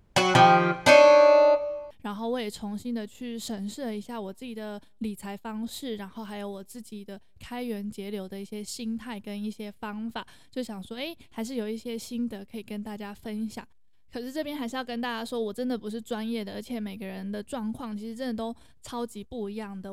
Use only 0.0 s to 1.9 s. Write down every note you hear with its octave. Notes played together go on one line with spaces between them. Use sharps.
F#3 F#4
D#3 F3 G4
D4 D#4 C#5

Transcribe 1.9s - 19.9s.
然后我也重新的去审视了一下我自己的理财方式，然后还有我自己的开源节流的一些心态跟一些方法，就想说，诶，还是有一些心得可以跟大家分享。可是这边还是要跟大家说，我真的不是专业的，而且每个人的状况其实真的都超级不一样的。